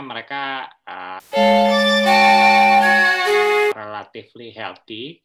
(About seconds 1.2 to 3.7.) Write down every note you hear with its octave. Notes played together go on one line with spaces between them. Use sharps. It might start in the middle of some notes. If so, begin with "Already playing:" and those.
G#3 A4 C#5 F5
D6 A6
F#4 G5 A5
F#4 G#6
G#4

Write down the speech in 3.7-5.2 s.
relatively healthy,